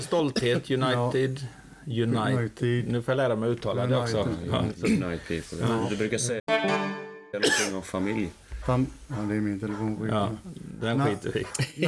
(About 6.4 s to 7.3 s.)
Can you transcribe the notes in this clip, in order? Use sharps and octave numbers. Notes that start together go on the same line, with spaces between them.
A3 D4
D3 G3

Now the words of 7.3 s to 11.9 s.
någonting om familj. Fam- ja, det är min telefon. ja, den Nej. skiter vi.